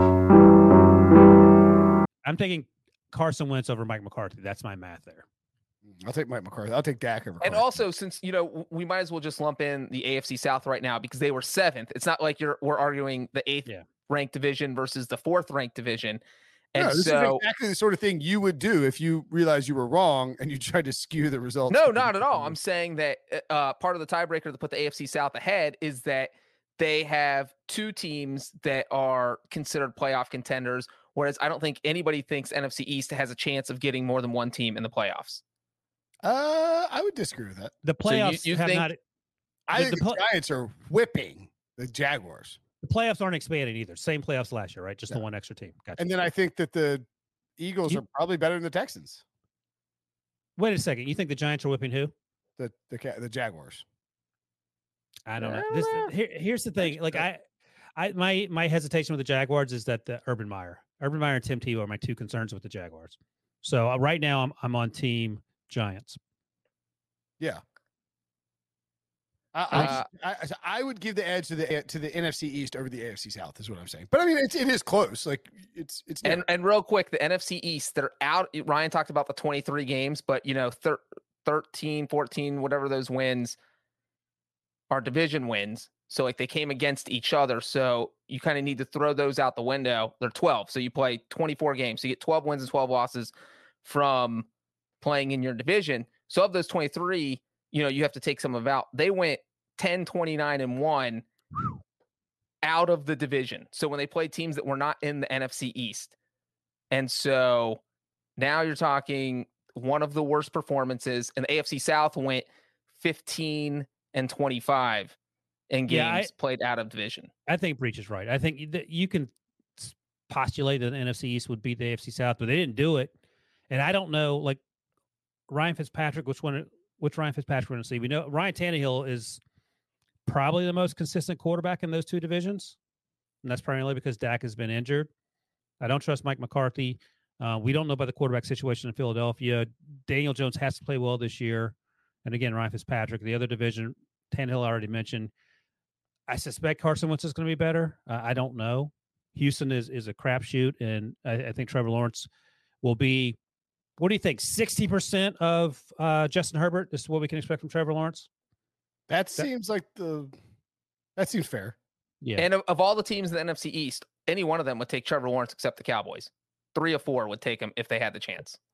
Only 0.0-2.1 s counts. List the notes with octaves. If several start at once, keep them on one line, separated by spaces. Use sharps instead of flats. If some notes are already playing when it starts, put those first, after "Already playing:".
Already playing: F#2
E3 G3
F#2
E3 G3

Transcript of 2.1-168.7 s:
I'm taking Carson Wentz over Mike McCarthy. That's my math there. I'll take Mike McCarthy. I'll take Dak over. And Carson. also, since you know, we might as well just lump in the AFC South right now because they were seventh. It's not like you're we're arguing the eighth Yeah. ranked division versus the fourth ranked division. And No, this so, is exactly the sort of thing you would do if you realized you were wrong and you tried to skew the results. no, not at all. I'm saying that uh, part of the tiebreaker to put the AFC South ahead is that they have two teams that are considered playoff contenders, whereas I don't think anybody thinks NFC East has a chance of getting more than one team in the playoffs. Uh, I would disagree with that. The So you- playoffs you have think- not. I The- think the the, Giants are whipping the Jaguars, The playoffs aren't expanding either. Same playoffs last year, right? Just the one extra team. Gotcha. and then I think that the Eagles You- are probably better than the Texans. Wait a second. You think the Giants are whipping who? The the the Jaguars. I don't know. This here, here's the thing. Like I, I my my hesitation with the Jaguars is that the Urban Meyer, Urban Meyer and Tim Tebow are my two concerns with the Jaguars. So uh, right now I'm I'm on team Giants. Yeah. I, Uh, I, I, I would give the edge to the to the NFC East over the AFC South is what I'm saying. But I mean, it's it is close. Like it's it's And never- and real quick, the NFC East, they're out. Ryan talked about the 23 games, but you know, thir- 13, 14, whatever those wins are division wins. So like they came against each other. So you kind of need to throw those out the window. They're 12. So you play 24 games. So you get 12 wins and 12 losses from playing in your division. So of those 23, you know, you have to take some of out. They went 10, 29, and 1 out of the division. So when they played teams that were not in the NFC East. And so now you're talking one of the worst performances, and the AFC South went 15 and 25 in games Yeah, I- played out of division. I think Breech is right. I think that you can postulate that the NFC East would beat the AFC South, but they didn't do it. And I don't know, like Ryan Fitzpatrick, which one, which Ryan Fitzpatrick we're going to see. We know Ryan Tannehill is probably the most consistent quarterback in those two divisions, and that's primarily because Dak has been injured. I don't trust Mike McCarthy. Uh, we don't know about the quarterback situation in Philadelphia. Daniel Jones has to play well this year, and again, Ryan Fitzpatrick. The other division, Tannehill I already mentioned. I suspect Carson Wentz is going to be better. Uh, I don't know. Houston is is a crapshoot, and I, I think Trevor Lawrence will be. What do you think? Sixty percent of uh, Justin Herbert. This is what we can expect from Trevor Lawrence. That seems like the. That seems fair. Yeah, And of, of all the teams in the NFC East, any one of them would take Trevor Lawrence except the Cowboys. Three or four would take him if they had the chance.